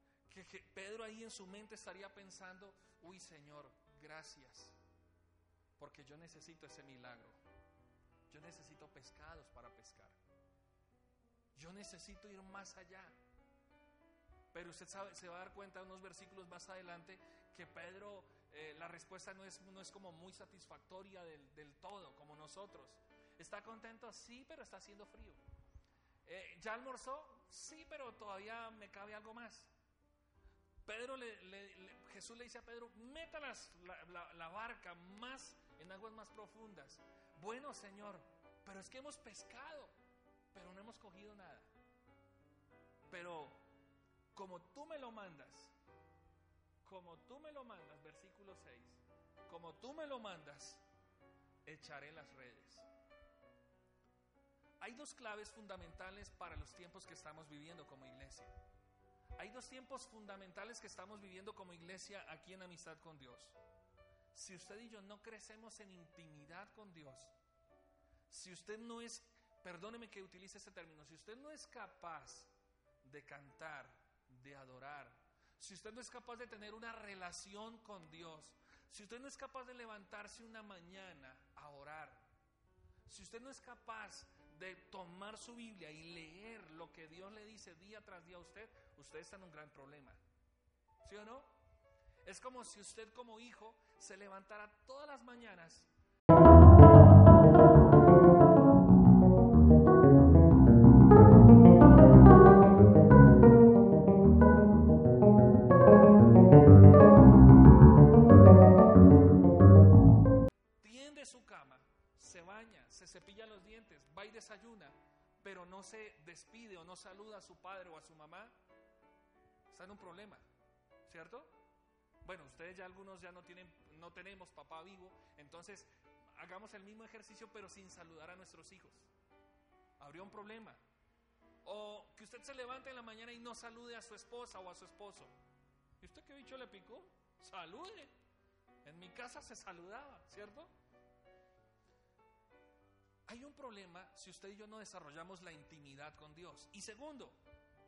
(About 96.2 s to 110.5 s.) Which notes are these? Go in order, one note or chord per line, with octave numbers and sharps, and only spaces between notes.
E3 E4
F4
E2 E4
G1 F4
D3 E4
G1 D#4
G1
D2 E4
D#3
F4
D#3 E4
D2
D3 F4
F3 F#4
F3 F4
D3 E4
C#4
B1
B1
B1
F#3
A#3
D#2
D#3
E3 F#4
C#3
E2
E3
C2
A#2
C2
C2
G#4
G#2 A4
A#1
A#3
F3
C2 D4
C3 D#4
C2
G4
D#3 F#4
G3 G4
G3
G#2
D#3
C#2 B4
B2
A#3 A#4
A#3
G3
D#3
G3
D#2
G#3 B4
G#3
D#2
D#3
B2
G#3
B2
B2
F3 C#5
C5
G#3
C#5
G#3
A#2
F#3
D3
G2
D3
D5
G#3 C#5
C2
C2
C2
D2
D2
D3
A#3
G2 C#5
F#3 D5
F#3 D#5
A3 D5
F#2
D3
F#2
F3
G2 C#5
D#3
A1
A1
C5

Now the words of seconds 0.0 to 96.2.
que Pedro ahí en su mente estaría pensando, uy Señor, gracias, porque yo necesito ese milagro. Yo necesito pescados para pescar. Yo necesito ir más allá. Pero usted sabe, se va a dar cuenta unos versículos más adelante que Pedro, eh, la respuesta no es, no es como muy satisfactoria del, todo, como nosotros. ¿Está contento? Sí, pero está haciendo frío. Eh, ¿Ya almorzó? Sí, pero todavía me cabe algo más. Pedro le, Jesús le dice a Pedro, métalas la, la, barca más en aguas más profundas. Bueno, Señor, pero es que hemos pescado, pero no hemos cogido nada. Pero como tú me lo mandas, como tú me lo mandas, versículo 6, como tú me lo mandas, echaré las redes. Hay dos claves fundamentales para los tiempos que estamos viviendo como iglesia. Hay dos tiempos fundamentales que estamos viviendo como iglesia aquí en amistad con Dios. Si usted y yo no crecemos en intimidad con Dios, si usted no es, perdóneme que utilice este término, si usted no es capaz de cantar, de adorar, si usted no es capaz de tener una relación con Dios, si usted no es capaz de levantarse una mañana a orar, si usted no es capaz de tomar su Biblia y leer lo que Dios le dice día tras día a usted, usted está en un gran problema. ¿Sí o no? Es como si usted como hijo se levantara todas las mañanas,